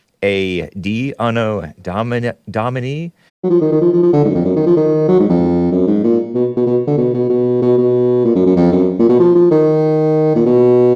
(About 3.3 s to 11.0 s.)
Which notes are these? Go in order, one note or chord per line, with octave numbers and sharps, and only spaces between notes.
F#3
F3
D#3
D#3
F3
F3
F3
D3
G#2
F#2
F2
F#2
D#3
F3
D#3
F#3
G#2
F2
F#2
G#2
A#2
B2
B2
B2
D3
B2
B2
B2
B2
B2
A#2
F#2
F#2
F2
F#2
A#2
B2
F3
F3
D#3
A#2
B2